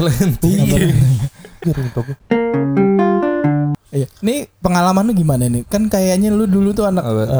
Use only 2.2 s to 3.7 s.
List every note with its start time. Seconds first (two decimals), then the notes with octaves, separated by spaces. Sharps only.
2.31 A#3
2.54 C#3
2.77 G3
2.99 F4
3.23 D4
3.44 D3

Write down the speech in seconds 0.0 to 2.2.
lenteng. Iya. Gitu, gitu.